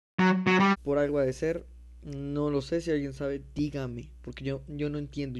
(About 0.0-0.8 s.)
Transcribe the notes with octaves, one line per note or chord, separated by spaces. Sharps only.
F#3
F#3
G3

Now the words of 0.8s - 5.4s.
por algo ha de ser, no lo sé si alguien sabe, dígame, porque yo, yo no entiendo,